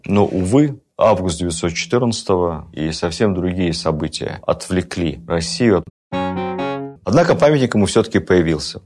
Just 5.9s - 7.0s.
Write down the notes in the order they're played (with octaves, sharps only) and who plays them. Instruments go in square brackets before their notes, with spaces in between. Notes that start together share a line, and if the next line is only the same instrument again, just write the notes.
[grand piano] F#2 [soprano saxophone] C#4
[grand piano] F#3 [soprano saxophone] C4
[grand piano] C#3 [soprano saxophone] C#4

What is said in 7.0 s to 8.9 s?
Однако памятник ему все-таки появился.